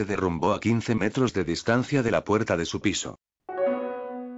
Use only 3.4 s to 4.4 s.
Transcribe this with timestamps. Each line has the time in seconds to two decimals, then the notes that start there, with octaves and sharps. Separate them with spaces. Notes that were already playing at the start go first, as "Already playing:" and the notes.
3.49 F#4
3.58 C#5
3.66 B3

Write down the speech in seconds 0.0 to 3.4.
derrumbó a 15 metros de distancia de la puerta de su piso.